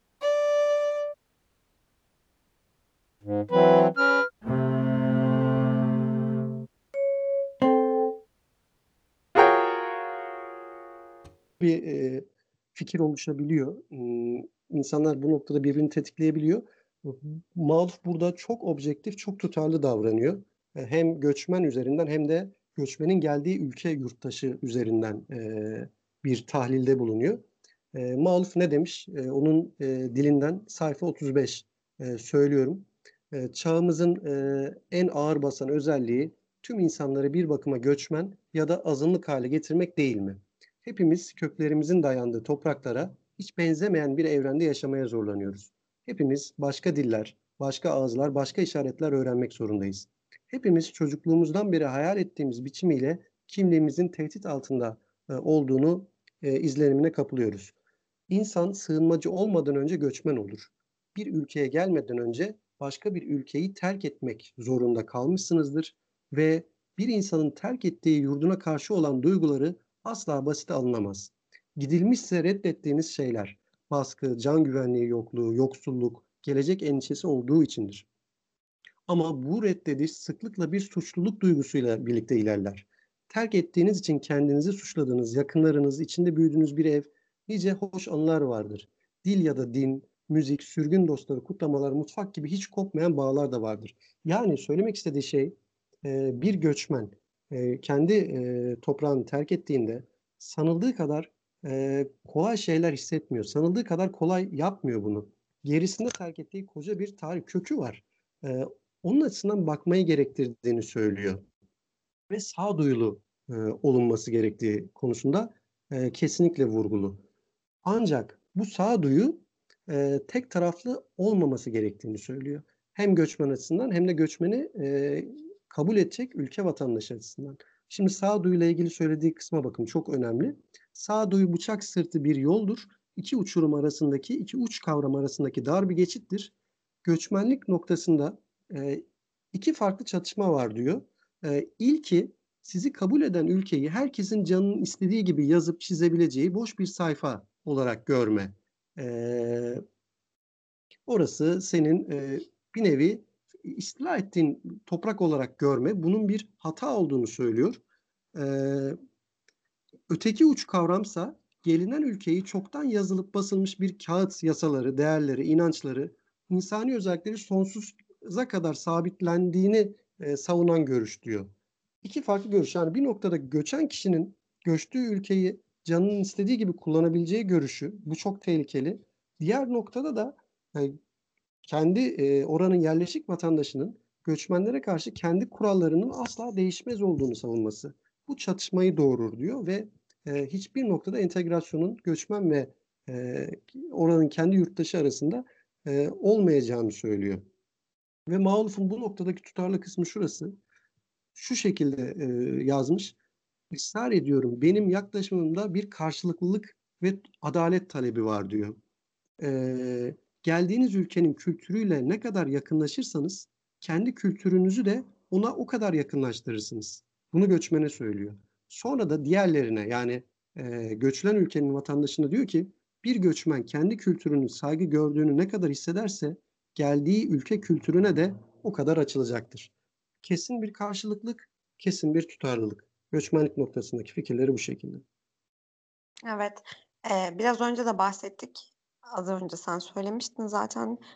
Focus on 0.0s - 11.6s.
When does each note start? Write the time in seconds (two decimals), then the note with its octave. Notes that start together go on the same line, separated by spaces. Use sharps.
0.22 D5
3.23 G#2
3.51 E3 F#3 C4 B4
3.97 C#4 B4 F6
4.45 C3 A3
6.94 C#5
7.62 C4 A4 G5
9.35 F4 F#4 G#4 A#4 C#5 G5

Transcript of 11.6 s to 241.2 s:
bir e, fikir oluşabiliyor. İnsanlar bu noktada birbirini tetikleyebiliyor. Maluf burada çok objektif, çok tutarlı davranıyor. E, hem göçmen üzerinden hem de göçmenin geldiği ülke yurttaşı üzerinden e, bir tahlilde bulunuyor. E, Maluf ne demiş? E, onun e, dilinden sayfa 35 e, söylüyorum. E, çağımızın e, en ağır basan özelliği tüm insanları bir bakıma göçmen ya da azınlık hale getirmek değil mi? Hepimiz köklerimizin dayandığı topraklara hiç benzemeyen bir evrende yaşamaya zorlanıyoruz. Hepimiz başka diller, başka ağızlar, başka işaretler öğrenmek zorundayız. Hepimiz çocukluğumuzdan beri hayal ettiğimiz biçimiyle kimliğimizin tehdit altında e, olduğunu e, izlenimine kapılıyoruz. İnsan sığınmacı olmadan önce göçmen olur. Bir ülkeye gelmeden önce başka bir ülkeyi terk etmek zorunda kalmışsınızdır ve bir insanın terk ettiği yurduna karşı olan duyguları asla basite alınamaz. Gidilmişse reddettiğiniz şeyler, baskı, can güvenliği yokluğu, yoksulluk, gelecek endişesi olduğu içindir. Ama bu reddediş sıklıkla bir suçluluk duygusuyla birlikte ilerler. Terk ettiğiniz için kendinizi suçladığınız, yakınlarınız, içinde büyüdüğünüz bir ev, nice hoş anılar vardır. Dil ya da din, müzik, sürgün dostları, kutlamalar, mutfak gibi hiç kopmayan bağlar da vardır. Yani söylemek istediği şey e, bir göçmen e, kendi e, toprağını terk ettiğinde sanıldığı kadar e, kolay şeyler hissetmiyor. Sanıldığı kadar kolay yapmıyor bunu. Gerisinde terk ettiği koca bir tarih kökü var. E, onun açısından bakmayı gerektirdiğini söylüyor. Ve sağduyulu e, olunması gerektiği konusunda e, kesinlikle vurgulu. Ancak bu sağduyu e, tek taraflı olmaması gerektiğini söylüyor. Hem göçmen açısından hem de göçmeni e, kabul edecek ülke vatandaşı açısından. Şimdi sağduyuyla ilgili söylediği kısma bakın çok önemli. Sağduyu bıçak sırtı bir yoldur. İki uçurum arasındaki, iki uç kavram arasındaki dar bir geçittir. Göçmenlik noktasında e, iki farklı çatışma var diyor. E, ilki sizi kabul eden ülkeyi herkesin canının istediği gibi yazıp çizebileceği boş bir sayfa olarak görme. E, orası senin e, bir nevi istila ettiğin toprak olarak görme. Bunun bir hata olduğunu söylüyor. E, öteki uç kavramsa gelinen ülkeyi çoktan yazılıp basılmış bir kağıt yasaları, değerleri, inançları, insani özellikleri sonsuza kadar sabitlendiğini e, savunan görüş diyor. İki farklı görüş. Yani bir noktada göçen kişinin göçtüğü ülkeyi canının istediği gibi kullanabileceği görüşü. Bu çok tehlikeli. Diğer noktada da yani kendi e, oranın yerleşik vatandaşının göçmenlere karşı kendi kurallarının asla değişmez olduğunu savunması. Bu çatışmayı doğurur diyor ve e, hiçbir noktada entegrasyonun göçmen ve e, oranın kendi yurttaşı arasında e, olmayacağını söylüyor. Ve Mauluf'un bu noktadaki tutarlı kısmı şurası. Şu şekilde e, yazmış. Israr ediyorum benim yaklaşımımda bir karşılıklılık ve adalet talebi var diyor. E, geldiğiniz ülkenin kültürüyle ne kadar yakınlaşırsanız kendi kültürünüzü de ona o kadar yakınlaştırırsınız. Bunu göçmene söylüyor. Sonra da diğerlerine yani e, göçlen ülkenin vatandaşına diyor ki bir göçmen kendi kültürünün saygı gördüğünü ne kadar hissederse geldiği ülke kültürüne de o kadar açılacaktır. Kesin bir karşılıklık, kesin bir tutarlılık. Göçmenlik noktasındaki fikirleri bu şekilde. Evet. Ee, biraz önce de bahsettik. Az önce sen söylemiştin zaten.